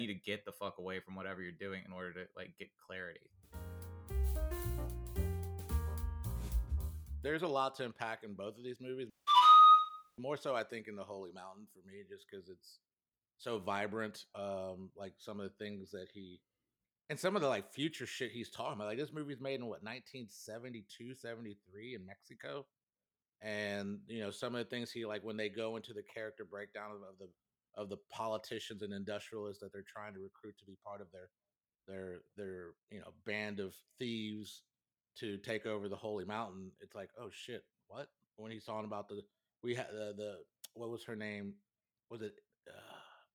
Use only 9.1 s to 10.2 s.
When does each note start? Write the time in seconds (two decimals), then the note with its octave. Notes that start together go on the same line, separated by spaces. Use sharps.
9.27 D6
9.34 B5
9.41 D#6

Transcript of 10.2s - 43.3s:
More so, I think, in the Holy Mountain for me, just because it's so vibrant. Um, like some of the things that he and some of the like future shit he's talking about. Like this movie's made in what 1972, 73 in Mexico. And you know, some of the things he like when they go into the character breakdown of, of the of the politicians and industrialists that they're trying to recruit to be part of their their their you know band of thieves to take over the holy mountain it's like oh shit what when he's talking about the we had the, the what was her name was it uh,